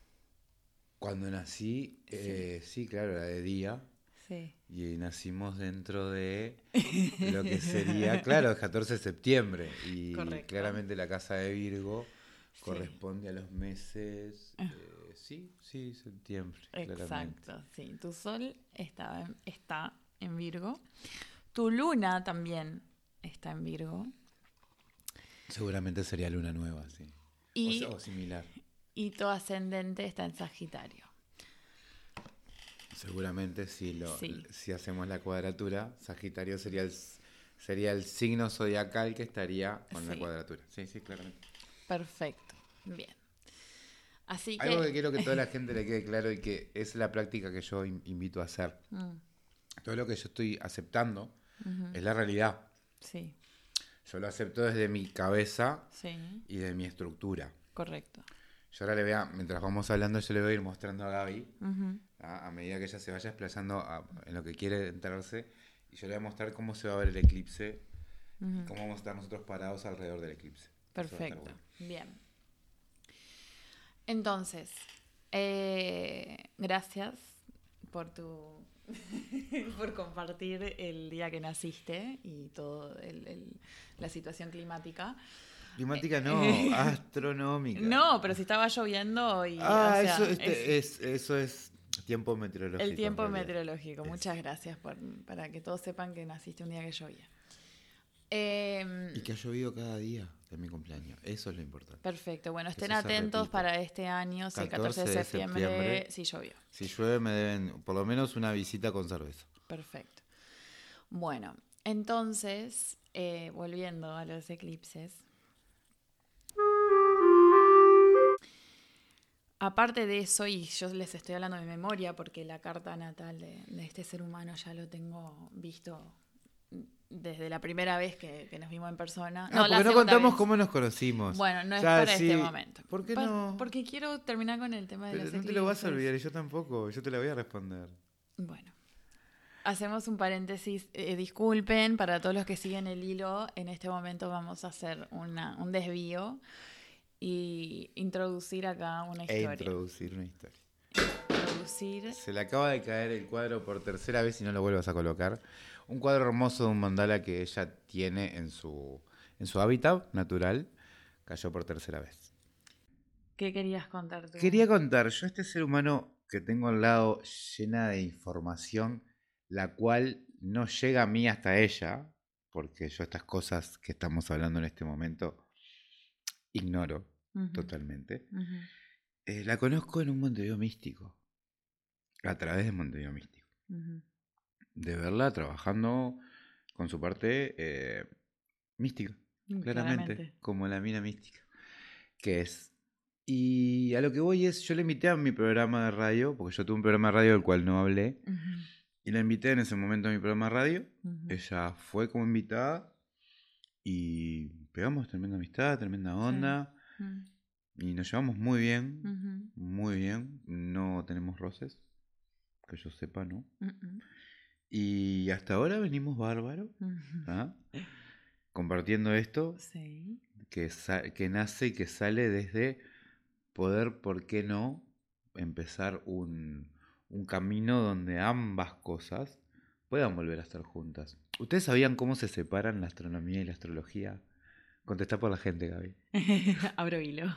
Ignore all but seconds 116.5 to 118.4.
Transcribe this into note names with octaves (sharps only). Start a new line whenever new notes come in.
G#4
G4
G4
F4
G4
C5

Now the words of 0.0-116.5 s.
Cuando nací, eh, sí, claro, era de día, Sí. y nacimos dentro de lo que sería, claro, el 14 de septiembre, y Correcto. claramente la casa de Virgo corresponde a los meses, eh, sí, sí, septiembre, claramente. Exacto, sí. Tu sol está en, está en Virgo. Tu luna también está en Virgo. Seguramente sería luna nueva, sí. Y- o, o similar. Y tu ascendente está en Sagitario. Seguramente si, lo, Sí. si hacemos la cuadratura, Sagitario sería el, sería el signo zodiacal que estaría con la Sí. cuadratura. Sí, sí, claramente. Perfecto. Bien. Así que. Algo que quiero que toda la gente le quede claro y que es la práctica que yo in- invito a hacer. Mm, Todo lo que yo estoy aceptando es la realidad. sí, Yo lo acepto desde mi cabeza sí. y de mi estructura. Correcto. Yo ahora le voy a, mientras vamos hablando, yo le voy a ir mostrando a Gaby, Ujú, a, a medida que ella se vaya explayando a- en lo que quiere enterarse, y yo le voy a mostrar cómo se va a ver el eclipse y cómo vamos a estar nosotros parados alrededor del eclipse. Perfecto. bueno. Bien. Entonces, eh, gracias por tu por compartir el día que naciste y todo el- el- la situación climática. Climática no, astronómica. No, pero si estaba lloviendo y Ah, o sea, eso, este, es es, eso es tiempo meteorológico. el tiempo meteorológico. Es- Muchas gracias por, para que todos sepan que naciste un día que llovía. Y que ha llovido cada día. en mi cumpleaños. Eso es lo importante. Perfecto. Bueno, estén atentos para este año, si el 14 de 14 de septiembre, septiembre. sí llovió. Si llueve me deben por lo menos una visita con cerveza. Perfecto. Bueno, entonces, eh, volviendo a los eclipses.